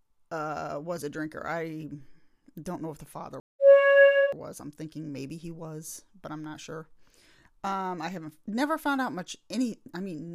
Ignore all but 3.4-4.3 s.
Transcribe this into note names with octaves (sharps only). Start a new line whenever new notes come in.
C#5